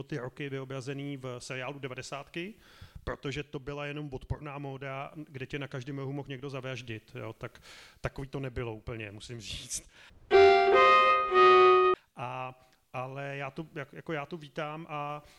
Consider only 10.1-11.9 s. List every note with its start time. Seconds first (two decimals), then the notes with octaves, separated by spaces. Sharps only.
10.32 G4 F5
10.73 C5 D#5
11.30 F#4 D#5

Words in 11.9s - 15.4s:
A ale já to, jako já to vítám a